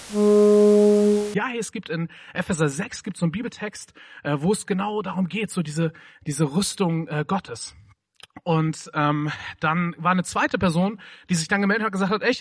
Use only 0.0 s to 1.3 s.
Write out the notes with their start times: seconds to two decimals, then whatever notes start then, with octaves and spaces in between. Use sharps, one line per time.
0.12 G#3